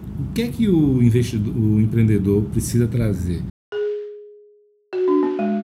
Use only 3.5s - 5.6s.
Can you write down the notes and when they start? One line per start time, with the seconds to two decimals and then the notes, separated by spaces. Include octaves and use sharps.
3.72 G#4
4.93 F#4
5.08 D4
5.23 B3
5.39 G#3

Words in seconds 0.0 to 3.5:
o que é que o investidor, o empreendedor precisa trazer